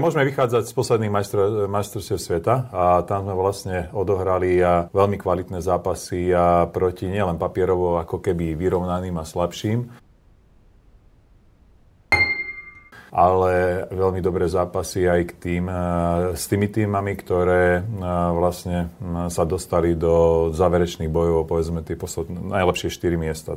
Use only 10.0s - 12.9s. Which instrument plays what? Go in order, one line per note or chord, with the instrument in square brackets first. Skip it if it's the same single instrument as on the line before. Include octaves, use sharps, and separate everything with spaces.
[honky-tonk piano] C7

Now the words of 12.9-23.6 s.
ale veľmi dobré zápasy aj k tým, s tými týmami, ktoré vlastne sa dostali do záverečných bojov, povedzme tie posledné, najlepšie 4 miesta.